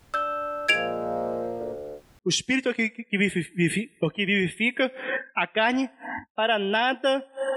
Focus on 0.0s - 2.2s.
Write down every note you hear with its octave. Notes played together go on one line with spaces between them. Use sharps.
D4 E6 G6
A#2 F3 G#3 A#3 G#6 D7 F7
D2